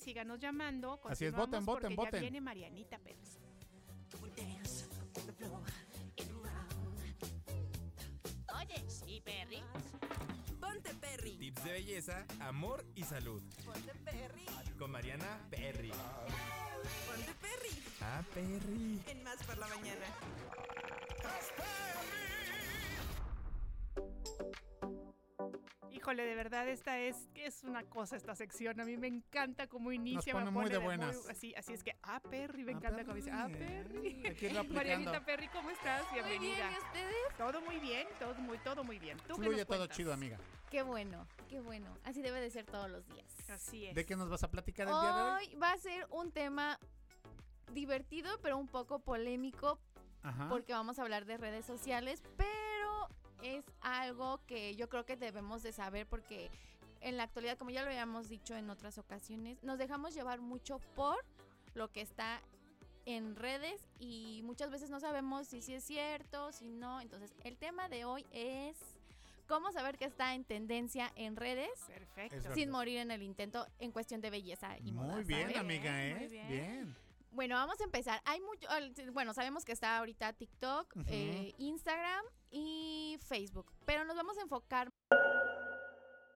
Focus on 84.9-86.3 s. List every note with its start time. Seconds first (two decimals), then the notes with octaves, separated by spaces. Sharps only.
85.12 C5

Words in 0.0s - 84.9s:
Síganos llamando. Así es, voten, voten, voten. Ya viene Marianita Pérez. Perry. Tips de belleza, amor y salud. Ponte Perry. Con Mariana Perry. Ponte Perry. Ah, Perry. En Más por la Mañana. Híjole, de verdad, esta es, es una cosa esta sección. A mí me encanta cómo inicia. pone me muy pone de buenas. así, así es que, ah, Perry, me Ah, encanta cómo dice, ah, Perry. Marianita Perry, ¿cómo estás? Muy bien, Bienvenida. ¿y ustedes? Todo muy bien, todo muy, todo muy bien. ¿Tú Fluye nos todo chido, amiga. Qué bueno, qué bueno. Así debe de ser todos los días. Así es. ¿De qué nos vas a platicar el día de hoy? Hoy va a ser un tema divertido, pero un poco polémico, Ajá. porque vamos a hablar de redes sociales, pero es algo que yo creo que debemos de saber porque en la actualidad, como ya lo habíamos dicho en otras ocasiones, nos dejamos llevar mucho por lo que está en redes y muchas veces no sabemos si sí es cierto, si no. Entonces, el tema de hoy es cómo saber que está en tendencia en redes Perfecto. Sin morir en el intento en cuestión de belleza y moda. Muy bien, amiga, ¿eh? muy bien. bien. Bueno, vamos a empezar. Hay mucho, bueno, sabemos que está ahorita TikTok, eh, Instagram y Facebook, pero nos vamos a enfocar